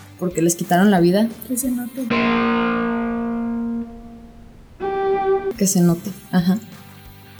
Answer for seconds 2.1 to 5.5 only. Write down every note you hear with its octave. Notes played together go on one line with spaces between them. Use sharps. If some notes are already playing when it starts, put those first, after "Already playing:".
A#3 C5
G4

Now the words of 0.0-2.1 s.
porque les quitaron la vida, Que se note.